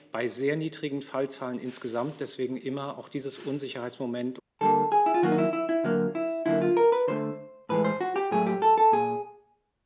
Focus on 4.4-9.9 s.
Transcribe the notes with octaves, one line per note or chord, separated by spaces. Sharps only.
D3 G3 A#3 A4
G#4
E4
F4
D#3 F#3 A#3 F#4
D#4
E4
E4
E4
D3 F#3 A#3
E4
D3 F#3 A#3 E4
F4
A#4
B4
D3 F#3 A3 C5
A2 E3 G#3 B4
C5
F#4
G4
A2 F#3 A3 G#4
G4
A4
A4
A#2 G#4